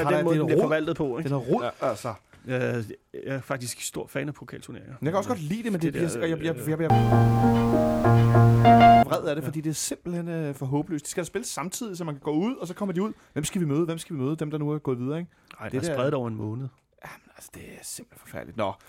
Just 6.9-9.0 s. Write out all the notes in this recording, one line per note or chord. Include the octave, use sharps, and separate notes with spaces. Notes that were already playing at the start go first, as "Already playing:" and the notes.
Already playing: A#2 G#3 G5
A#2
A#3
D#4
A#2
A#2
A#3 F5
F5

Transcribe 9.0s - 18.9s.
vred af det, ja. fordi det er simpelthen øh, for håbløst. De skal spille samtidig, så man kan gå ud, og så kommer de ud. Hvem skal vi møde? Hvem skal vi møde? Dem, der nu er gået videre, ikke? Nej, det er spredt over en måned. Jamen, altså, det er simpelthen forfærdeligt. Nå,